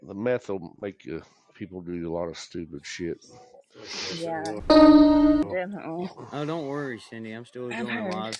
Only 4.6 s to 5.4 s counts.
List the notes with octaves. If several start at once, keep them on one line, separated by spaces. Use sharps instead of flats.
D4 D#4 D#5